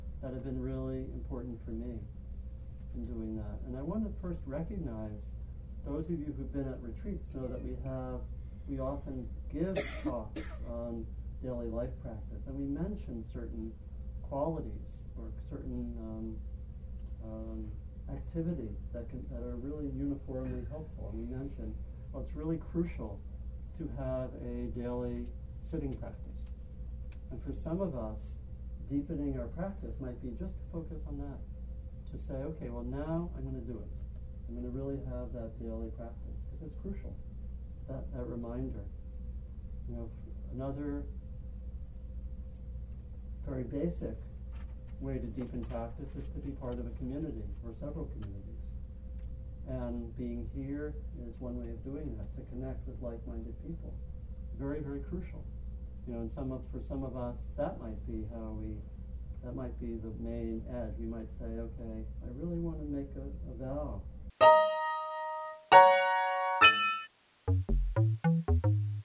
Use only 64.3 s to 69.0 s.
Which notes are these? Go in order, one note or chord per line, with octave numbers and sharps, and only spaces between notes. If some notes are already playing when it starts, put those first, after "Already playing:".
D#5 A#5
C#5 F#5 A#5
E6 A6 D#7 F#7
F#2
F1
A2
E3
E2
G#2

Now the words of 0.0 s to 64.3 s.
that have been really important for me in doing that. And I want to first recognize those of you who've been at retreats know that we have, we often give talks on daily life practice, and we mention certain qualities or certain um, um, activities that can that are really uniformly helpful. And we mentioned, well, it's really crucial to have a daily sitting practice. And for some of us, deepening our practice might be just to focus on that. To say, okay, well now I'm going to do it. I'm going to really have that daily practice because it's crucial. That that reminder. You know, another very basic way to deepen practice is to be part of a community or several communities. And being here is one way of doing that, to connect with like-minded people. Very, very crucial. You know, and some of, for some of us, that might be how we, that might be the main edge. We might say, okay, I really want to make a, a vow